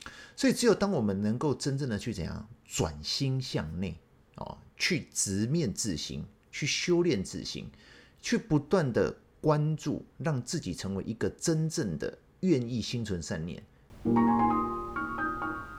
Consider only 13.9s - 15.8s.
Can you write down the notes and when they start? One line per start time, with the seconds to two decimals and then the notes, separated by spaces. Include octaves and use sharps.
14.05 A#2 G3 A#3
14.16 A#5 C#6
14.27 G#5 C6
14.39 G#5 C6
14.50 C6 D#6
14.96 C#6 F6
15.18 D#6 G6
15.42 C#6 F6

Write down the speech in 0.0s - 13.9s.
所以，只有当我们能够真正的去怎样转心向内哦，去直面自心，去修炼自心，去不断的关注，让自己成为一个真正的愿意心存善念、